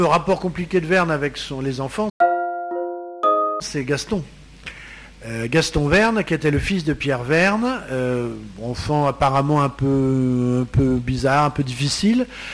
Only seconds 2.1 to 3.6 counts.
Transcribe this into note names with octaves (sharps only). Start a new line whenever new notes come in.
F4 C5 F5 F6
F4 C5
D#4 G#4 C5 D#5 D#6